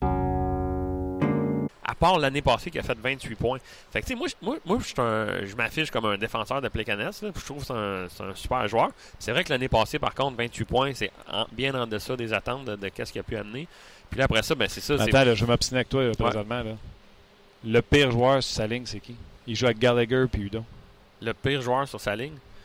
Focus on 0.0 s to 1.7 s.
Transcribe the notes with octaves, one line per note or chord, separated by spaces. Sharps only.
E1 C2 F#2
D3 G#3 A#3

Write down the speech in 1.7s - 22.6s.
à part l'année passée qui a fait 28 points. Fait que, tu sais, moi, je- moi, moi je suis un- je m'affiche comme un défenseur de Plecanes, je trouve que c'est un, super joueur. C'est vrai que l'année passée, par contre, 28 points, c'est en- bien en deçà des attentes de, de qu'est-ce qu'il a pu amener. Puis là, après ça, ben c'est ça. Attends, là, je vais m'obstiner avec toi là, présentement. Là. Le pire joueur sur sa ligne, c'est qui? Il joue avec Gallagher puis Udon. Le pire joueur sur sa ligne?